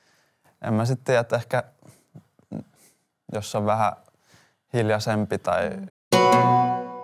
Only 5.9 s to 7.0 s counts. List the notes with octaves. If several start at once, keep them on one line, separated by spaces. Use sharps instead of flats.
F#3 B4
B2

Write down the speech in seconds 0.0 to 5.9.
en mä sitten tiedä, että ehkä jos on vähän hiljaisempi tai mm.